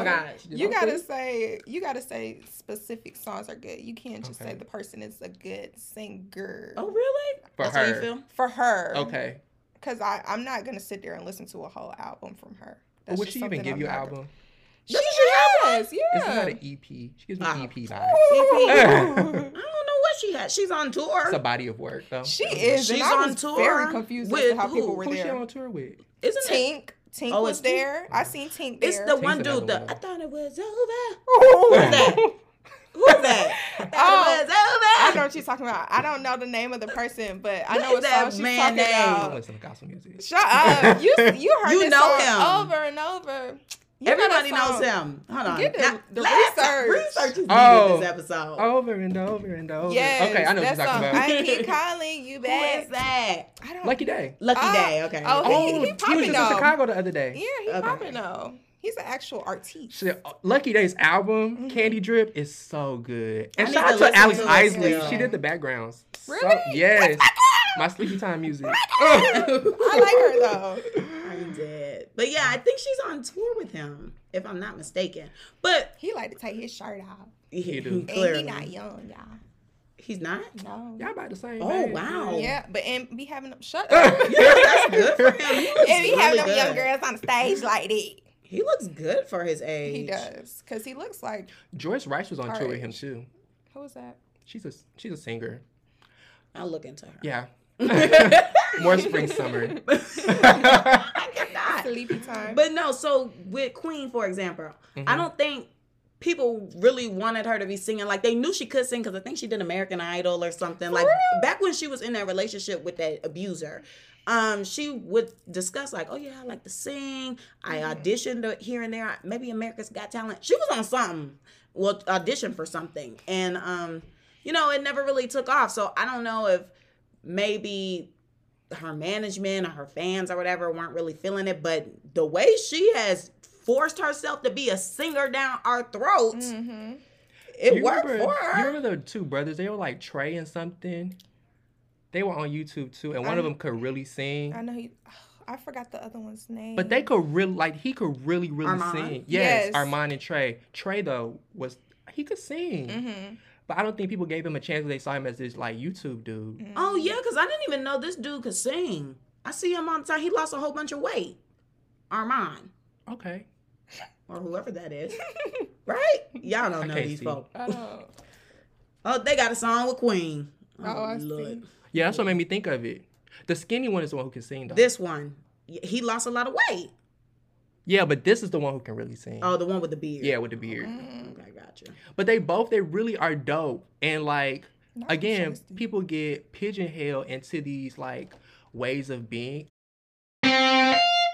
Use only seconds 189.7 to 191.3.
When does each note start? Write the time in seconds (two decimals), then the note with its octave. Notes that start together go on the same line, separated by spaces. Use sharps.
190.44 C4
190.93 F5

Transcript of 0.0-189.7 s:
gosh. you know, gotta please? say you gotta say specific songs are good. You can't just Okay. say the person is a good singer Oh really? For That's how you her. feel? for her. Okay. Because I I'm not gonna sit there and listen to a whole album from her. But would just she even something give I'm you an not gonna- album? She has, It's yeah. not an EP. She gives me Ah. EP vibes. I don't know what she has. She's on tour. It's a body of work though. She is. She's and I on was tour Very confused as with to how people who? were Who's she on tour with? Isn't it? Tink. Tink Oh, was it's Tink? there. I seen Tink there. It's the one dude. The. I thought it was over. Who's oh. that? Who's that? I Oh, was over. I know what you're talking about. I don't know the name of the person, but I know what that song she's talking name? I about. listen to gospel music. Shut up. You you heard You this know song him. over and over. You know Everybody that knows him. Hold on. Get the- Now, the research. Research is needed Oh. this episode. Over and over and over. Yes. okay, I know what you're talking about. I keep calling you Who back. is that? I don't. Lucky Daye. Lucky Oh. Day. Okay. Oh, Oh, he- he, he was popping just in. Chicago the other day. Yeah, he Okay. popping though. He's an actual artiste. Shit, uh, Lucky Daye's album, Candydrip, is so good. And I shout out to listen Alex to Isley. still. She did the backgrounds. So- Really? yes. My sleepy time music. I like her though. I did. But yeah, I think she's on tour with him, if I'm not mistaken. But He like to take his shirt off. he, do. And And clearly he not young, y'all. He's not. No. Y'all about the same. Oh age. wow. Yeah, but and be having them shut up. Yeah, that's good for him. He looks and be really having them good. young girls on the stage like that. He looks good for his age. He does, cause he looks like Joyce Wrice was on tour with him too. too. was that? She's a she's a singer. I'll look into her. Yeah. More spring summer. I cannot. Sleepy time. But no, so with Queen, for example, I mm-hmm. don't think people really wanted her to be singing. Like they knew she could sing because I think she did American Idol or something. like real? back when she was in that relationship with that abuser. Um, she would discuss like, oh yeah, I like to sing. I auditioned here and there. Maybe America's Got Talent. She was on something. Well, auditioned for something, and um, you know, it never really took off. So I don't know if maybe her management or her fans or whatever weren't really feeling it, but the way she has forced herself to be a singer down our throats, mm-hmm. it You worked remember, for her. You remember the two brothers? They were like Trey and something. They were on YouTube too, and one of them could really sing. I know he. I forgot the other one's name. But they could really like he could really really Armon? sing. Yes, Yes. Armon and Trey. Trey though was he could sing. Mm-hmm. But I don't think people gave him a chance. 'cause They saw him as this like YouTube dude. Oh yeah, because I didn't even know this dude could sing. I see him on time. He lost a whole bunch of weight. Armon Okay. Or whoever that is, right? Y'all don't know these see. folks. I. Oh. oh, they got a song with Queen. Oh, I oh, see. Yeah, that's what made me think of it. The skinny one is the one who can sing though. This one, he lost a lot of weight. yeah, but this is the one who can really sing. Oh, the one with the beard. yeah, with the beard. Okay, gotcha. Mm. But they both they really are dope. And like again, people get pigeonholed into these like ways of being.